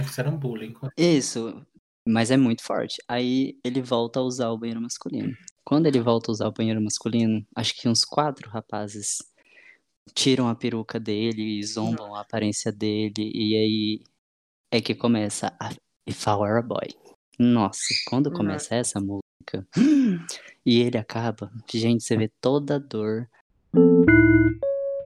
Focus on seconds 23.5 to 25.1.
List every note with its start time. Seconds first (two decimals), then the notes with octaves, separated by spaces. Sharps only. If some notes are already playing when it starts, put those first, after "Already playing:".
23.74 F3 B3 C4 A4
24.07 C#2 A2 D#4 E4 F#6 C7
24.63 C#5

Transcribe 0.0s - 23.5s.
Fizeram bullying. Isso, mas é muito forte. Aí ele volta a usar o banheiro masculino. Quando ele volta a usar o banheiro masculino, acho que uns quatro rapazes tiram a peruca dele e zombam a aparência dele, e aí é que começa a If I Were a Boy. Nossa, quando Uhum. começa essa música, e ele acaba, gente, você vê toda a dor